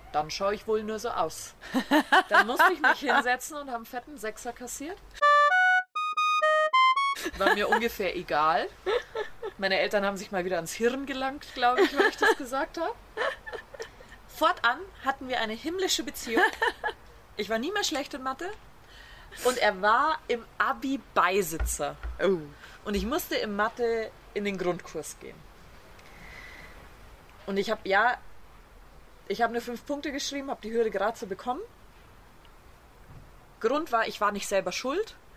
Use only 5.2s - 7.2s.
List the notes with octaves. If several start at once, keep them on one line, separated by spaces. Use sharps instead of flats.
D5
F#5
D#6
D#6
D#5
C6
C#6